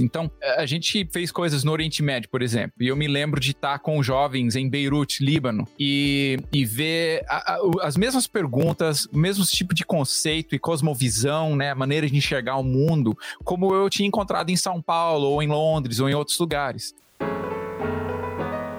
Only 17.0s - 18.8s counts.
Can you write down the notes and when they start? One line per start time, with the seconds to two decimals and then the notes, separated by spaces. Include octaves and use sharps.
17.20 G#1 F#2 E3 A3 C#4 G#4
17.44 B4
17.51 A4
17.79 F#1 E2 D#3 A3
18.09 B4
18.23 B4
18.37 G#2 E3 B3 C#5
18.52 D#5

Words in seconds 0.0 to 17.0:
Então, a gente fez coisas no Oriente Médio, por exemplo. E eu me lembro de estar tá com jovens em Beirute, Líbano, e, e ver a, a, as mesmas perguntas, o mesmo tipo de conceito e cosmovisão, né, maneira de enxergar o mundo, como eu tinha encontrado em São Paulo, ou em Londres, ou em outros lugares.